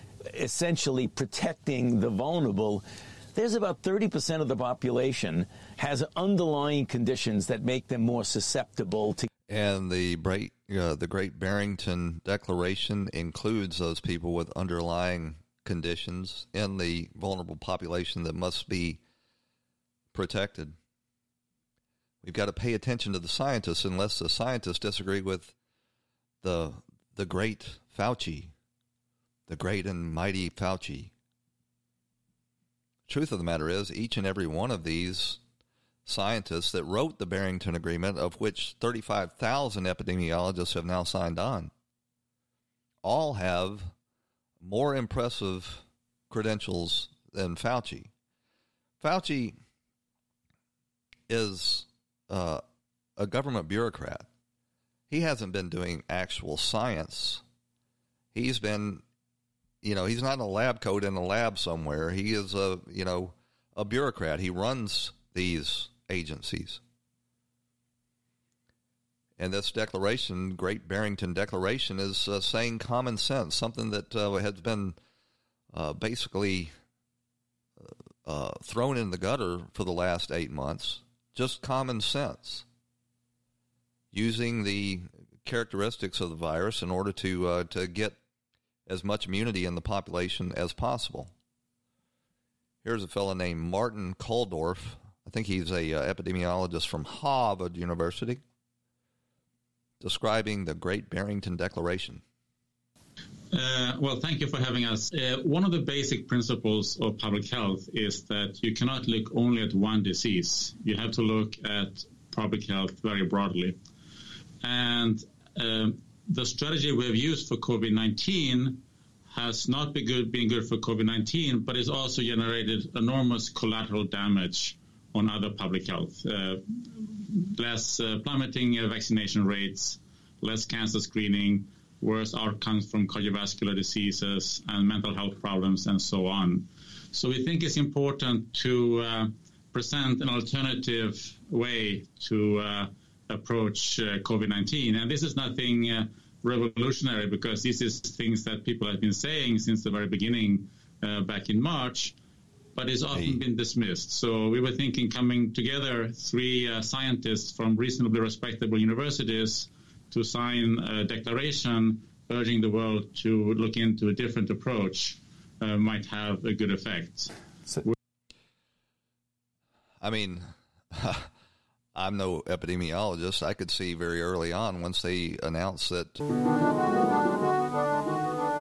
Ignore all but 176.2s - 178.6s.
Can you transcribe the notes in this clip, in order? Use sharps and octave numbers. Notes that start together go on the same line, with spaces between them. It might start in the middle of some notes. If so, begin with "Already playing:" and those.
Already playing: D3
B2 B3
D#3 D4
F3 G#3
F#4
G#3
A#3 B3
F#3
G#3 D4
F#3 G#3
D3 F#4
B3
D3 D4
G#3
D#3 F#4
B3
D4